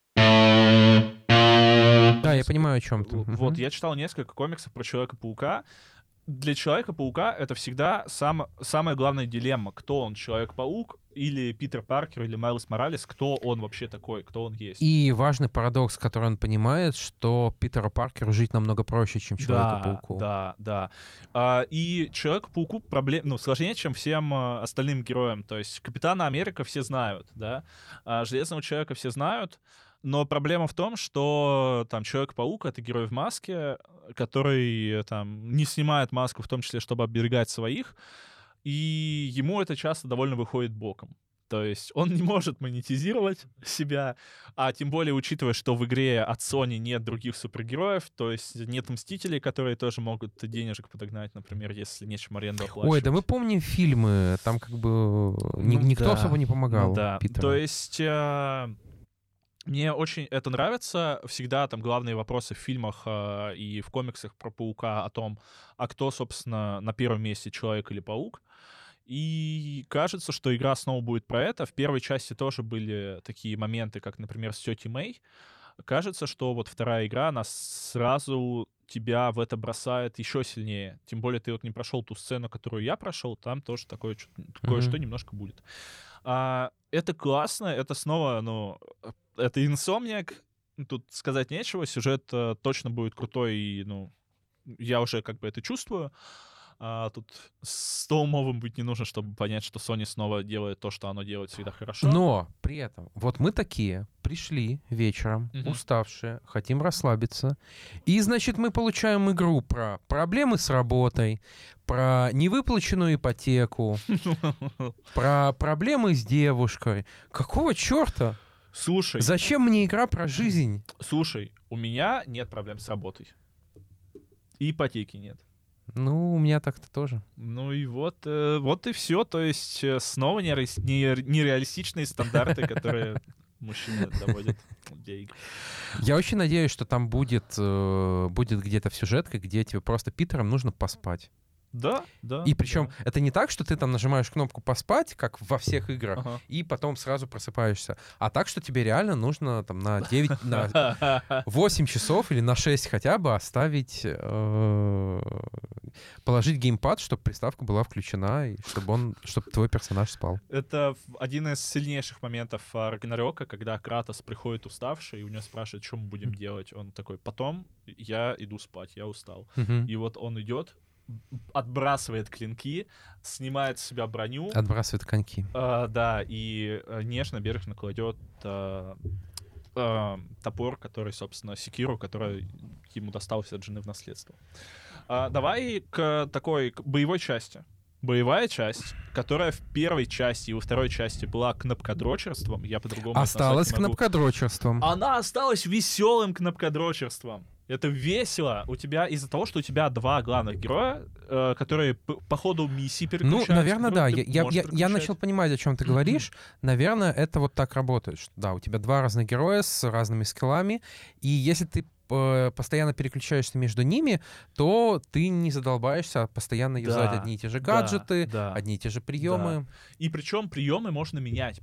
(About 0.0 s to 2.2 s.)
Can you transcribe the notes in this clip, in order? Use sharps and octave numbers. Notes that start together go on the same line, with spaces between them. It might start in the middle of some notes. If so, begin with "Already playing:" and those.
A2
A#2